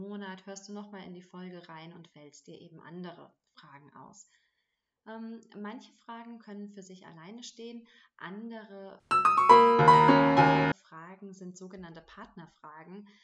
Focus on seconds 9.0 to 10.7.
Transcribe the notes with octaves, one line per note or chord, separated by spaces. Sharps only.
E6
D#6
C#6
A#3 B5
D#2
B5
A#5
C#4
D#2 G#5